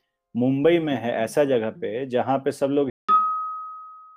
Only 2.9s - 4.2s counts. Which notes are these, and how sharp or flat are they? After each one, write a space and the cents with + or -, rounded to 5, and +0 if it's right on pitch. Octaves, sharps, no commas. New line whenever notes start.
D#6 +30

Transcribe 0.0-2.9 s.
मुंबई में है ऐसा जगह पे जहाँ पे सब लोग